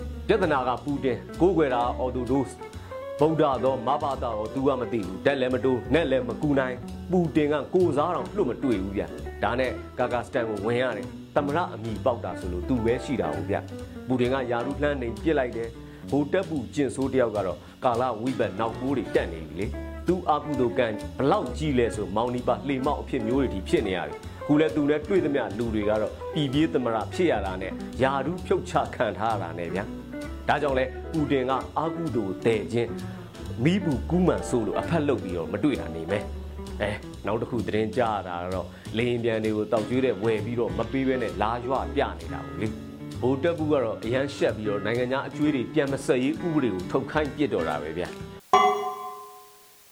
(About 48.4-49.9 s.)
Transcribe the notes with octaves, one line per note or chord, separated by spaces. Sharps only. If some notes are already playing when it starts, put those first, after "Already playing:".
G#4 F#5 C6 D6